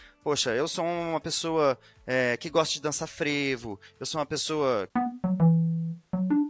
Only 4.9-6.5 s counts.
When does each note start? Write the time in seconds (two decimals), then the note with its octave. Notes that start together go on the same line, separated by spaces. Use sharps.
4.96 B3
5.24 F#3
5.40 E3
6.13 F#3
6.30 D4